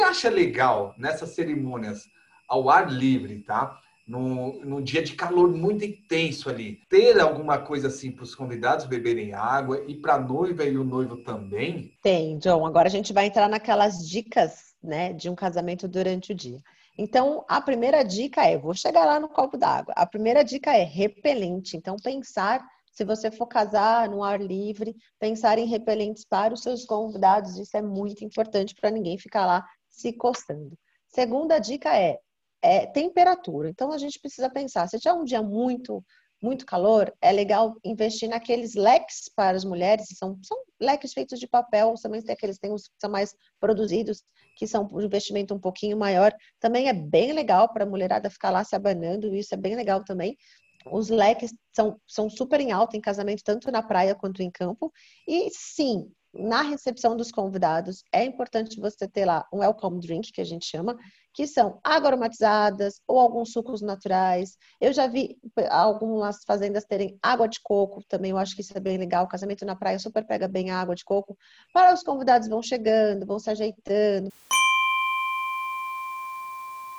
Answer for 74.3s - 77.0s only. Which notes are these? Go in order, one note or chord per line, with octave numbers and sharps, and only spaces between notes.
C6 D7 G7